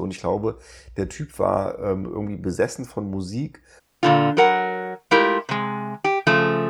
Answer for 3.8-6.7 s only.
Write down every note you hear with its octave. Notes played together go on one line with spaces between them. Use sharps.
A#2 D3 F4
F#3 A#4 F#5
G#3 A3 E4 F4 G4 A#4
C3 G#3
G4
C#3 F3 A3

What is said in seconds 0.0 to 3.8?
und ich glaube, der Typ war ähm, irgendwie besessen von Musik